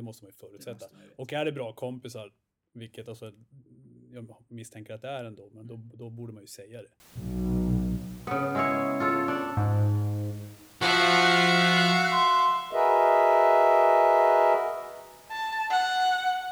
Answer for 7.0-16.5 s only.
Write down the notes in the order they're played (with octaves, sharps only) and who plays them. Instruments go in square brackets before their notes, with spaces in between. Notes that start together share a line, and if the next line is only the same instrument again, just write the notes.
[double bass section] B1
[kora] C#3 B3
G#3 E4 C#5
F4 A4 C#5
D4
[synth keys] G#2
[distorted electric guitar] F3 F4 [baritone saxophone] F#4 [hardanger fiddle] E5 F5 [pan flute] F#6
[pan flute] C6
[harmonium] F#4 G#4 A#4 B4 D#5 E5
[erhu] A5
F#5